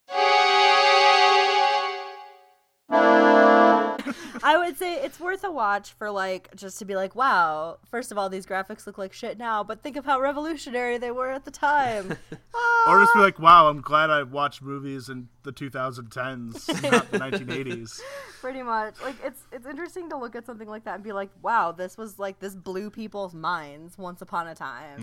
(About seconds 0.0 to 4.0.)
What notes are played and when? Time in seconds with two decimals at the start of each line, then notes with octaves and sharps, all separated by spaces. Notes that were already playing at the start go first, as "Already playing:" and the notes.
0.12 G4 G#4 C#5 F#5
2.91 A3 A#3 C4 D4 E4